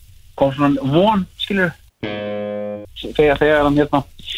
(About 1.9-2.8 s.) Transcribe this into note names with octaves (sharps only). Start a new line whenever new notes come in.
G#2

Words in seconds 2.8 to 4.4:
þegar, þegar hann hérna